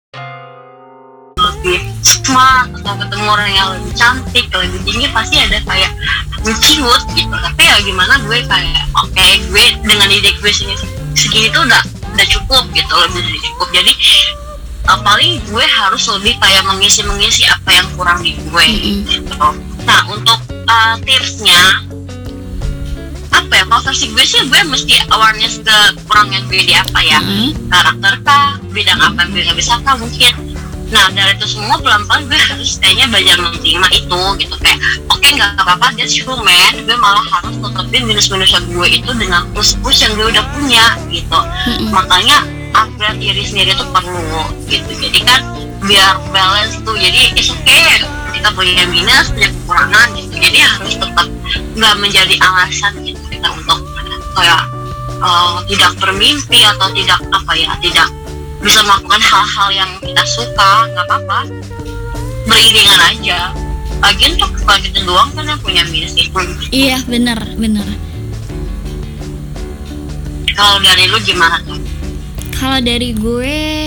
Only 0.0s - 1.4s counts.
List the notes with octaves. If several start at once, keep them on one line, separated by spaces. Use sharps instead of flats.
C3 B3 G#4 F5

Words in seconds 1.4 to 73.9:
lebih smart atau ketemu orang yang lebih cantik lebih tinggi pasti ada kayak menciut gitu. Tapi ya gimana gue kayak oke okay, gue dengan ide gue segini, segini tuh udah udah cukup gitu lebih dari cukup. Jadi uh, paling gue harus lebih kayak mengisi mengisi apa yang kurang di gue gitu. Nah untuk uh, tipsnya apa ya kalau versi gue sih gue mesti awareness ke kurangnya gue di apa ya. Mm-hmm. karakter kah bidang apa yang gue bisa kah mungkin nah dari itu semua pelan-pelan gue harus kayaknya belajar menerima itu gitu. Kayak oke okay, nggak apa-apa that's human gue malah harus tutupin minus-minusnya gue itu dengan plus-plus yang gue udah punya gitu. Mm-hmm. makanya upgrade diri sendiri itu perlu gitu. Jadi kan biar balance tuh jadi it's okay kita punya minus punya kekurangan gitu. Jadi harus tetap nggak menjadi alasan gitu kita untuk kayak uh, tidak bermimpi atau tidak apa ya tidak bisa melakukan hal-hal yang kita suka nggak apa-apa. Beriringan aja. Bagian tuh kita doang kan yang punya minus itu iya benar benar. Kalau dari lu gimana tuh? Kalau dari gue